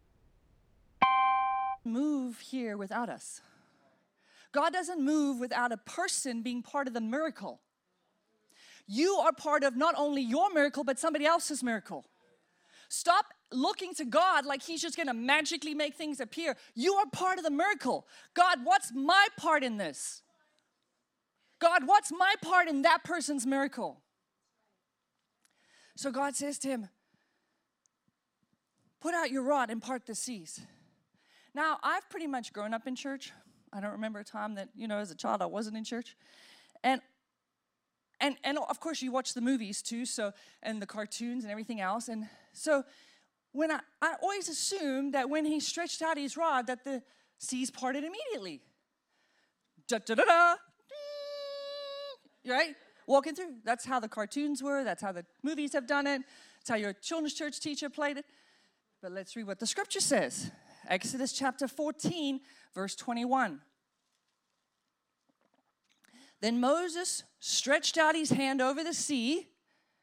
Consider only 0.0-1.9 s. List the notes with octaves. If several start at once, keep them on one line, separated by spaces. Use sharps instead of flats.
G5 C6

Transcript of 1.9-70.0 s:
move here without us. God doesn't move without a person being part of the miracle. You are part of not only your miracle, but somebody else's miracle. Stop looking to God like He's just gonna magically make things appear. You are part of the miracle. God, what's my part in this? God, what's my part in that person's miracle? So God says to him, Put out your rod and part the seas. Now, I've pretty much grown up in church. I don't remember a time that, you know, as a child I wasn't in church. And and and of course you watch the movies too, so and the cartoons and everything else. And so when I, I always assumed that when he stretched out his rod, that the seas parted immediately. Da da da da. Right? Walking through. That's how the cartoons were. That's how the movies have done it. That's how your children's church teacher played it. But let's read what the scripture says Exodus chapter 14, verse 21. Then Moses stretched out his hand over the sea,